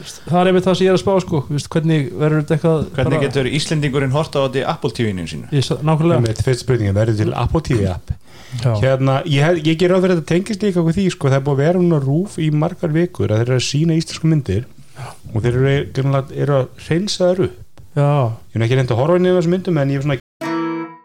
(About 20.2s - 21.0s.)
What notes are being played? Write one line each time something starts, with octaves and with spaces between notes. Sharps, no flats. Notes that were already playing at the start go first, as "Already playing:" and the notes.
E3 A#3 E4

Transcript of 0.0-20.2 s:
það er einmitt það sem ég er að spá sko. Vist, hvernig verður þetta eitthvað Hvernig bara- getur Íslendingurinn horta á þetta í Apple TV-inu sa- nákvæmlega. Verður til Apple TV app? Já. hérna, ég, ég ger á fyrir að þetta tengist líka við því, sko, það er búið að vera núna rúf í margar vikur að þeir eru að sína íslensku myndir og þeir eru, eru, eru að reynsa þær upp Já, ég er ekki reynd að horfa inn í þessum myndum en ég hef svona